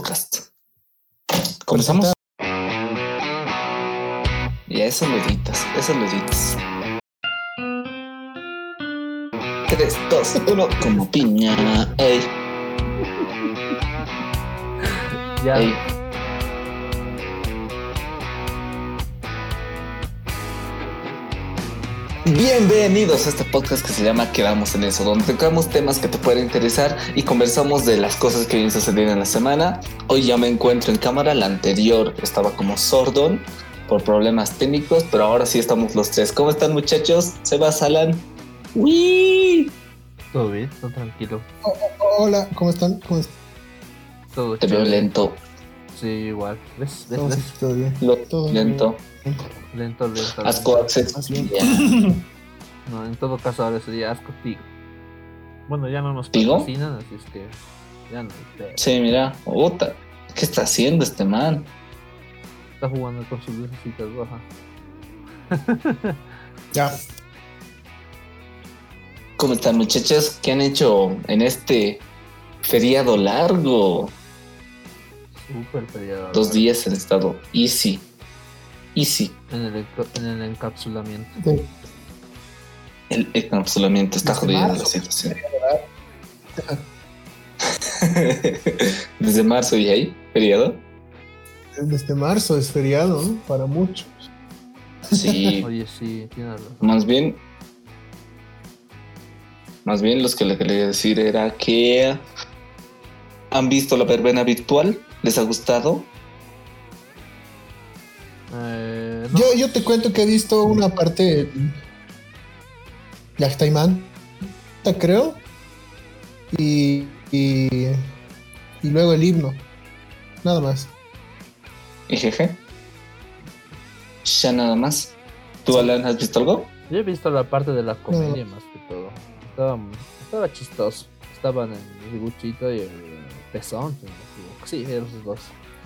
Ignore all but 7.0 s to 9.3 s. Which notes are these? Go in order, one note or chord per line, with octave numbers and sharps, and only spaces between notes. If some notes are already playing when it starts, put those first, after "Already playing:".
F5
B3
C4
F4
D4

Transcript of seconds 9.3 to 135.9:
3, 2, 1, como piña. Ey, Ya. ey. Bienvenidos a este podcast que se llama Quedamos en eso, donde tocamos temas que te pueden interesar y conversamos de las cosas que vienen sucediendo en la semana. Hoy ya me encuentro en cámara, la anterior estaba como sordón por problemas técnicos, pero ahora sí estamos los tres. ¿Cómo están muchachos? Sebas, Alan. ¡Uy! Todo bien, todo tranquilo. Hola, ¿cómo están? ¿Cómo están? Todo Te veo lento, Sí, igual. ¿Ves? ¿Ves? ¿Todo bien? lo- Todo bien. lento. Lento, lento. Asco lento. access. No, en todo caso ahora sería asco Tigo. Bueno, ya no nos patrocinan, así es que ya no. te- Sí, mira, puta, ¿qué está haciendo este man? Está jugando con sus lucecitas rojas. Ya. ¿Cómo están muchachos? ¿Qué han hecho en este feriado largo? Súper feriado. Dos días han estado easy. Easy. En el, en el encapsulamiento. De- El encapsulamiento está Desde la marzo. situación. Desde marzo y ahí, feriado. Desde marzo es feriado, ¿no? Para muchos. Sí, Oye, sí, tienes razón. más bien. Más bien los que le quería decir era que han visto la verbena virtual, ¿les ha gustado? Eh, no, Yo, yo te cuento que he visto una parte Yachtaimán, creo. Y, y, y luego el himno. Nada más. Y jeje. Ya nada más. ¿Tú, Alan, has visto algo? Yo he visto la parte de la comedia más que todo. Estaba, estaba chistoso. Estaban el Guchito y el Pezón. si no. Sí, esos dos.